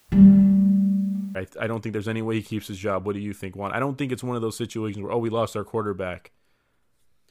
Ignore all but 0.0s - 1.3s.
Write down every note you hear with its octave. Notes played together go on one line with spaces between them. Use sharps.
G3 A3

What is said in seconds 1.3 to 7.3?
I, I don't think there's any way he keeps his job. What do you think, Juan? I don't think it's one of those situations where, oh, we lost our quarterback.